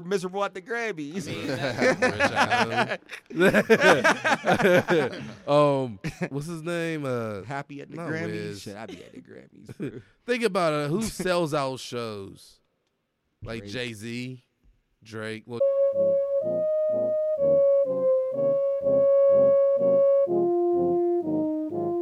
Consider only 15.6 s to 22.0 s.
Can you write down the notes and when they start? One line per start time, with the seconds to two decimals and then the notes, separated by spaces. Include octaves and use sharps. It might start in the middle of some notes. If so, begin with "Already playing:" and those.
Already playing: C#5
15.94 G#2 F3 G#3 C#5
16.41 A#2 F3 G#3 C4 D#5
16.89 A#2 G#3 C4
17.37 F2 D#3 A#3 C#4 C#5
17.86 C3 F#3 C#4 C5
18.33 C3 D#3 A#3 C#4 C#5
18.82 F2 C#3 G#3 C4 C#5
19.30 F#2 C#3 G#3 C4
19.78 C3 F#3 A#3 C#4 C#5
20.26 C3 F3 G#3 F4
20.74 F#2 C#3 F3 C4
21.22 G#2 D#3 F#3 A#3 D#4
21.70 G#2 D#3 F#3 F4